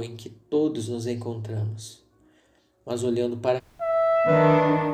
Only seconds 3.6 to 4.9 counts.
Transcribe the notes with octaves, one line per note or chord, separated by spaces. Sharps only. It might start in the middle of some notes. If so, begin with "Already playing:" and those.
E5
D#3 D4 B4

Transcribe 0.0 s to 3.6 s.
em que todos nos encontramos, mas olhando para